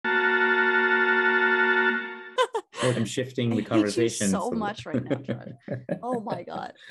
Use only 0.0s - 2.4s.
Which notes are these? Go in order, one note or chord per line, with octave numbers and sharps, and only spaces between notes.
A#3 F#4 A5